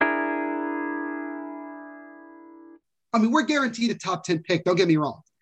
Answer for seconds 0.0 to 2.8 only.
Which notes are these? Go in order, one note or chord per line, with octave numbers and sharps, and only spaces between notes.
D4 E4 G#4 A#4